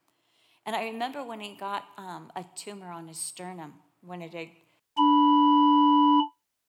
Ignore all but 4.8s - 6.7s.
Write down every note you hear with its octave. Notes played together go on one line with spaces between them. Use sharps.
D4 B5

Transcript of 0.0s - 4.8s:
And I remember when he got um, a tumor on his sternum, when it had,